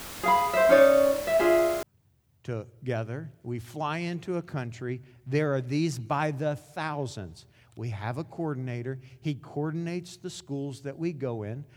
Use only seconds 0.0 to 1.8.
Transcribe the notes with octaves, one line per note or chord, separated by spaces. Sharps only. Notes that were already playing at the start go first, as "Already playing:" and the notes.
G#4 F5 B5
C5 E5
C#4 D#4 C#5 D5
E5
D4 F4 G#4 E5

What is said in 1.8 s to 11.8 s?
together. We fly into a country. There are these by the thousands. We have a coordinator. He coordinates the schools that we go in.